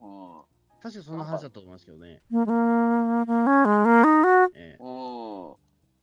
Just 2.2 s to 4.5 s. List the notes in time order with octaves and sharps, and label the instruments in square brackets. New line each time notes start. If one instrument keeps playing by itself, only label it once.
[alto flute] A#3
G#3
A#3
A#3
C#4
G#3
A#3
D#4
F#4